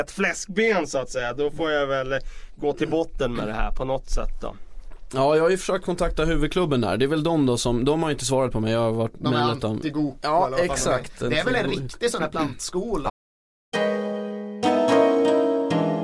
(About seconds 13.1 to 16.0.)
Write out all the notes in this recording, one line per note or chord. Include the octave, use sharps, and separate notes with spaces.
G#3 B4 C#5 D#5 G5
B3 D#4 E4 E5 A5
C#4 E4 A#4 C5 C#5 D#5
D#4 E4
E3 G#3 D4 F4